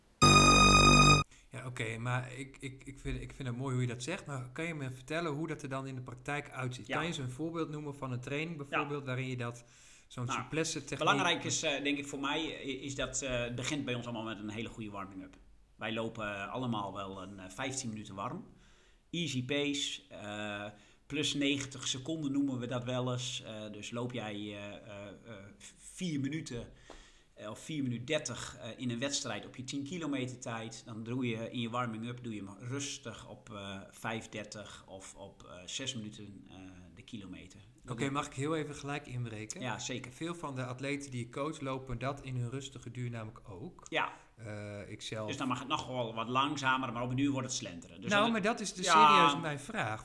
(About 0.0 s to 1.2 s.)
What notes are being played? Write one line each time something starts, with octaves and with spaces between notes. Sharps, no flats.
G1 D#6 D#7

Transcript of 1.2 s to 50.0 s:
Ja, oké, maar ik, ik, ik, vind, ik vind het mooi hoe je dat zegt. Maar kan je me vertellen hoe dat er dan in de praktijk uitziet? Kan je eens een voorbeeld noemen van een training bijvoorbeeld waarin je dat zo'n nou, souplesse techniek... Belangrijk is, uh, denk ik voor mij, is dat uh, het begint bij ons allemaal met een hele goede warming-up. Wij lopen allemaal wel een 15 minuten warm. Easy pace, plus 90 seconden noemen we dat wel eens. dus loop jij 4 minuten eh, of 4 minuten 30 uh, in een wedstrijd op je 10 kilometer tijd. Dan doe je in je warming-up doe je hem rustig op uh, eh, 5.30 of op 6 minuten de kilometer. Oké, okay, mag ik heel even gelijk inbreken? Ja, zeker. Veel van de atleten die je coach lopen dat in hun rustige duur namelijk ook. Ja. ik zelf... Dus dan mag het nog wel wat langzamer, maar op een duur wordt het slenteren. Dus nou, maar dat is de ja, serieus mijn vraag.